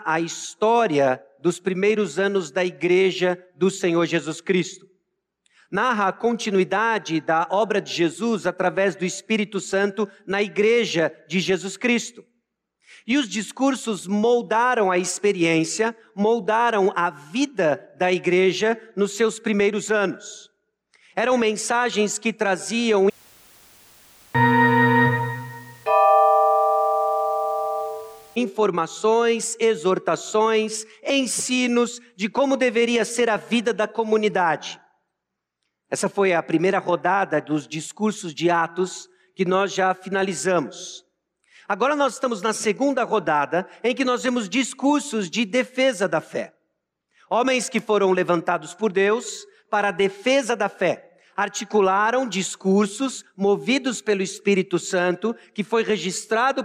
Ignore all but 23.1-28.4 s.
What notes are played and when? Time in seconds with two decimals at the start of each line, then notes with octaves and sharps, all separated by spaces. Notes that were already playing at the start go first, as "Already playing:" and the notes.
24.35 B2 A#4 A#5
25.86 A4 D#5 E5 G5 B5 D6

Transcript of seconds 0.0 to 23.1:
a história dos primeiros anos da igreja do Senhor Jesus Cristo. Narra a continuidade da obra de Jesus através do Espírito Santo na igreja de Jesus Cristo. E os discursos moldaram a experiência, moldaram a vida da igreja nos seus primeiros anos. Eram mensagens que traziam